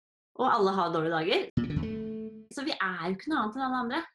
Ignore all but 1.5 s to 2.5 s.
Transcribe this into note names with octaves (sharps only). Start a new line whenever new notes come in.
A#2
C3
D3
E2
A3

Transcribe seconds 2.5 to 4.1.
Så vi er jo ikke noe annet enn alle andre.